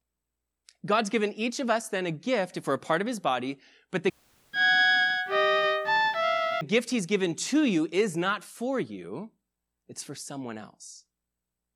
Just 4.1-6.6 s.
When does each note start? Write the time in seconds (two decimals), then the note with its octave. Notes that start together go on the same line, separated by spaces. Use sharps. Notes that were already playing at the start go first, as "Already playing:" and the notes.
4.56 F#5 G#6
5.28 G4 D#5
5.87 A5
6.16 E5 F5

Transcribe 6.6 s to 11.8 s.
gift he's given to you is not for you, it's for someone else.